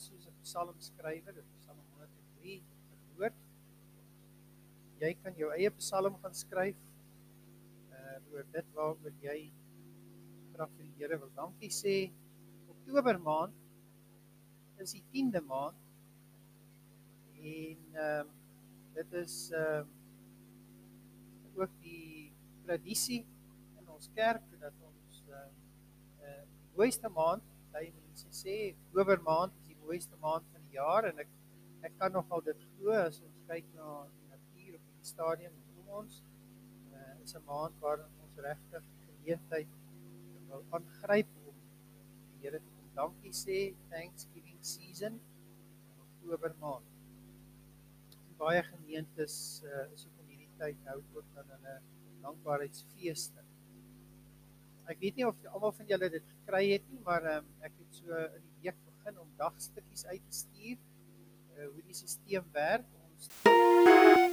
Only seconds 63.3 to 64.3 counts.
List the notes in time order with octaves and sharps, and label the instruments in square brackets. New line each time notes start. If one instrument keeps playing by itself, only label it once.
[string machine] F4 [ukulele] A#4
[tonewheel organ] E4 F#4 G#4 [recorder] F#5